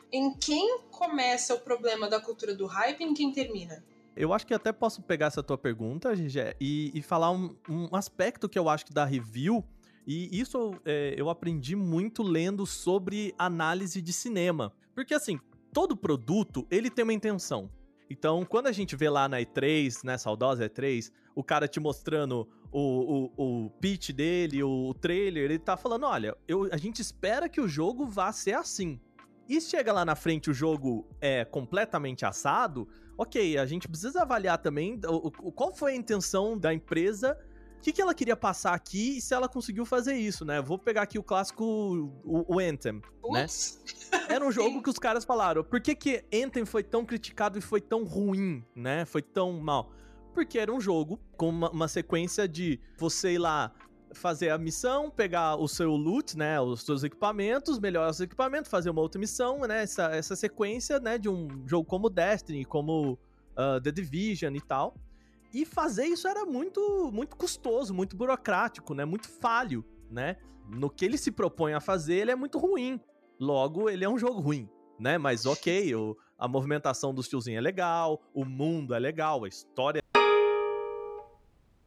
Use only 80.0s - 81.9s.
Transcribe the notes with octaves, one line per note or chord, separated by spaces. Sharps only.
G#4 A#4 D5 D#6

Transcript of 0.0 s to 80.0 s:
Em quem começa o problema da cultura do hype e em quem termina? Eu acho que até posso pegar essa tua pergunta, Gigé, e, e falar um, um aspecto que eu acho que da review, e isso é, eu aprendi muito lendo sobre análise de cinema. Porque assim, todo produto, ele tem uma intenção. Então, quando a gente vê lá na E3, né, saudosa E3, o cara te mostrando o, o, o pitch dele, o trailer, ele tá falando, olha, eu, a gente espera que o jogo vá ser assim. E chega lá na frente o jogo é completamente assado, ok, a gente precisa avaliar também o, o- qual foi a intenção da empresa, o que, que ela queria passar aqui e se ela conseguiu fazer isso, né? Vou pegar aqui o clássico, o, o Anthem, né? Putz, Era um jogo que os caras falaram, por que que Anthem foi tão criticado e foi tão ruim, né? Foi tão mal? Porque era um jogo com uma, uma sequência de você ir lá fazer a missão, pegar o seu loot, né, os seus equipamentos, melhorar os equipamentos, fazer uma outra missão, né, essa, essa sequência, né, de um jogo como Destiny, como ah, The Division e tal. E fazer isso era muito, muito custoso, muito burocrático, né, muito falho, né. No que ele se propõe a fazer, ele é muito ruim. Logo, ele é um jogo ruim, né? Mas ok, o, a movimentação dos tiozinhos é legal, o mundo é legal, a história